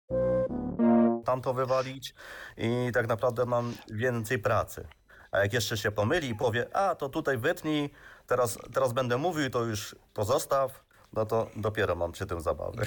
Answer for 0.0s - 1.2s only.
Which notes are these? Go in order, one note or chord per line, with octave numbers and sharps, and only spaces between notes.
B1 C5
D1 B3
A#2 A#3 D#5